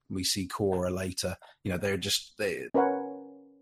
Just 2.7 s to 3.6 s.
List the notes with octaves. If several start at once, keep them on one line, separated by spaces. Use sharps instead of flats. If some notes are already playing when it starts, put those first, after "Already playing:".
C#4 A#4 B4 C#5 F#5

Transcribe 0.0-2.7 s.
we see Cora later you know they're just they